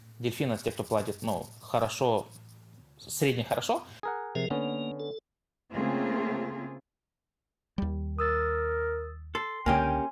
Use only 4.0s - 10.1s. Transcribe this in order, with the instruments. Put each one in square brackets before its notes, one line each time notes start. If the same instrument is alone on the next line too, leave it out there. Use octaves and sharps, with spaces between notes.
[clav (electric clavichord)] G#4 A#4 F#5
[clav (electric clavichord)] C3 [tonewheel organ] F3 G#4 A#4
[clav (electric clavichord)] D3 B3 C#4 [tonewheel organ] A#3
[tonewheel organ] A4
[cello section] C#3 A3 A#3 C4 F4 G#4
[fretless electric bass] D#2 G3
[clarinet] A#4 [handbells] D#6 E6 A6
[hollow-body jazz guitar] A4 [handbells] C6 C7
[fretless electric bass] C#2 D3 [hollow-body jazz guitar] A#3 C#4 G4 [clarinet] G5 [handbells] G#5 C6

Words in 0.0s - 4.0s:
дельфины– это те, кто платит ну, хорошо, средне хорошо,